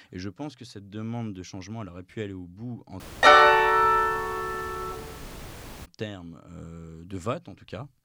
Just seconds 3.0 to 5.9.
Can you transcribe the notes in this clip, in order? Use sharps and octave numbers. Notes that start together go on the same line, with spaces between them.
F#4 A4 D5 A#5